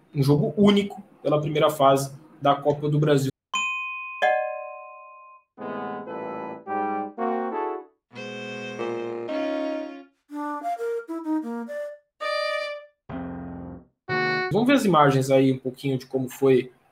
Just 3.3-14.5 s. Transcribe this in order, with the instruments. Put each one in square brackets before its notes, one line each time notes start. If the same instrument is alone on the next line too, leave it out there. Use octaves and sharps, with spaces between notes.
[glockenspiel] C6 D#7
[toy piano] D5 D#5 F#5
[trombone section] A2 C3 E3 G#3 B3
A1 A#2 G3 E4 A4 B4
G#2 G3 G4
A#3 C4 F#4
D4 E4 F#4 G#4 A4
[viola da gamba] B2 G#3 C5
[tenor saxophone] A#2
[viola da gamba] C#4 F4 [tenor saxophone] D#4
[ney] D4
F5
A#4
E4
D#4
A#3
D5
[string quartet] D5 [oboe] D#5
[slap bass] C2 F2 C4
[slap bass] C3 D#3 A#3 [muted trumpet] F#4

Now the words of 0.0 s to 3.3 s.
Um jogo único pela primeira fase da Copa do Brasil.